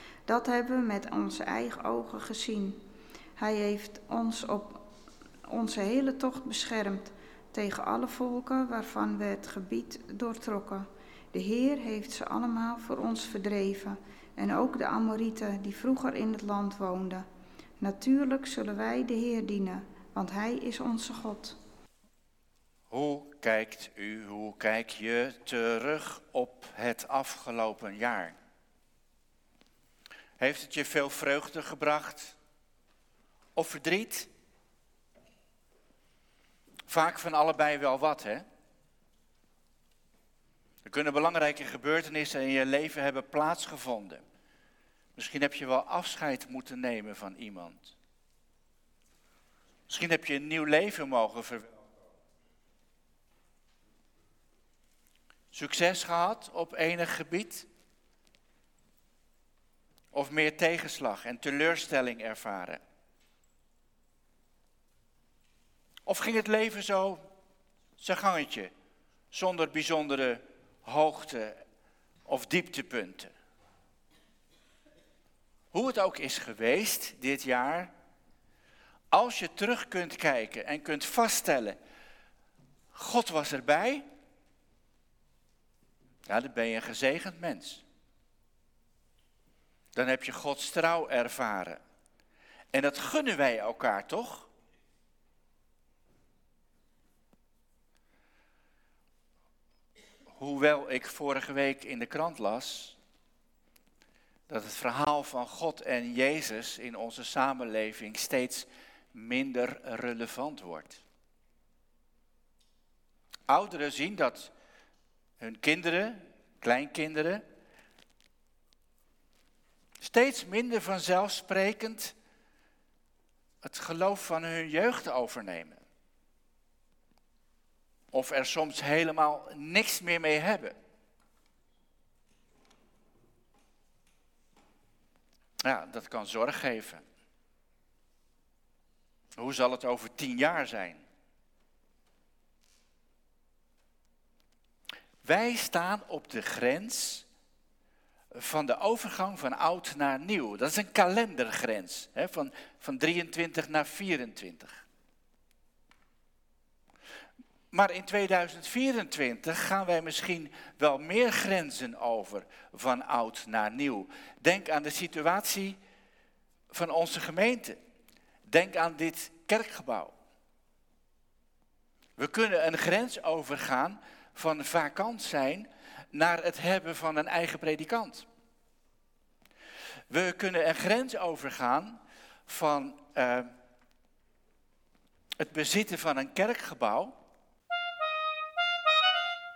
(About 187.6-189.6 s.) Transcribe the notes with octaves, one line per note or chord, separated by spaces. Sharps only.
F5
D#5
F5
D#5
F#5
F5